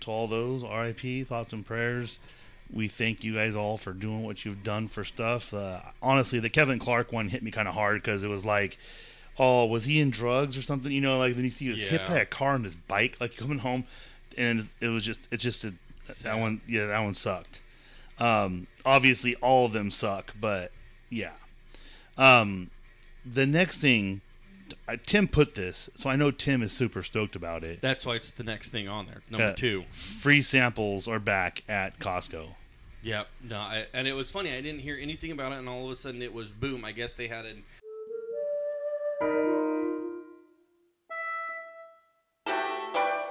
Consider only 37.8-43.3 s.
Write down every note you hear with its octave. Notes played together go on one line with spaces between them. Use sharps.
A4
A#4
D5
D#4 A#4 B5
F4
E5
A3 F#4 G4 A4
B4 D5 G5 C#6